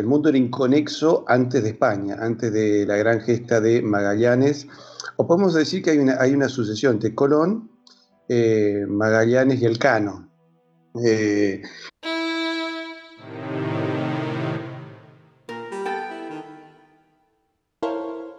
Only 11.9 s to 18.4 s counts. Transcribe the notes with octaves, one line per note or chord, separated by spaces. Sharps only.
E4
A2 C3 D#3
A#2 A#4
G3
B3 A4 G5
E4
D#3
E4 A4 A#4 C5 C#5 F5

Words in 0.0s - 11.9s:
el mundo era inconexo antes de España, antes de la gran gesta de Magallanes, o podemos decir que hay una, hay una sucesión de Colón, eh, Magallanes y Elcano. eh,